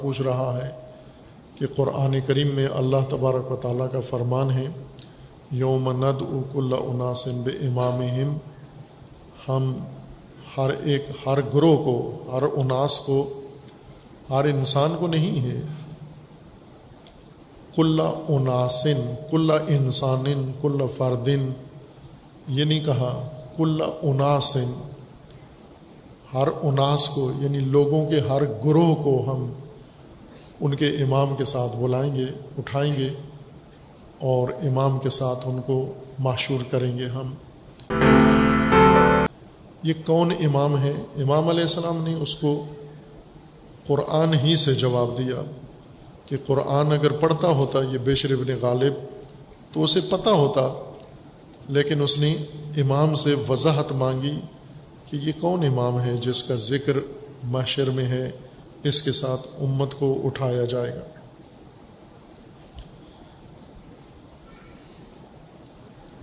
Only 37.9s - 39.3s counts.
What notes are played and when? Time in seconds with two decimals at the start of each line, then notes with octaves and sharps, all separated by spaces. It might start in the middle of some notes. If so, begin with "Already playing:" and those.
Already playing: D2 C3 E3 A3 G4 B4
38.01 D2 C3 E3 A3
38.72 D2 C3 F#3 A4 C5
38.96 B4 D5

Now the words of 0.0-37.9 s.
پوچھ رہا ہے کہ قرآن کریم میں اللہ تبارک و تعالیٰ کا فرمان ہے، یوم ند اک اللہ عناسن ب امام ہم ہر ایک، ہر گروہ کو، ہر اناس کو، ہر انسان کو نہیں ہے کل عناسن کل انسان کل فردن، یہ نہیں کہا، کل عناسن ہر اناس کو یعنی لوگوں کے ہر گروہ کو ہم ان کے امام کے ساتھ بلائیں گے، اٹھائیں گے، اور امام کے ساتھ ان کو معشور کریں گے ہم۔